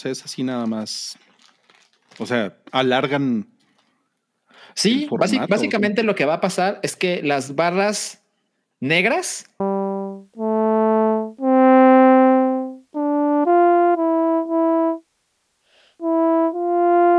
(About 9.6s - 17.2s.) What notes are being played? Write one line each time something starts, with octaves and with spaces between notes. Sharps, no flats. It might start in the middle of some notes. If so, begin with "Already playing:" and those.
Already playing: G3
A3
C4
D4
F4
E4
E4
E4
F4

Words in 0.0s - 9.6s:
sea, es así nada más. O sea, alargan. Sí, formato, básicamente lo que va a pasar es que las barras negras